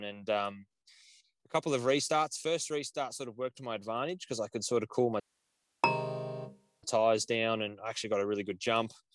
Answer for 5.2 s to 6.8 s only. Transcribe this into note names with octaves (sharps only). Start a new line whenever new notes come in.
C3 D#3 G#3 A#5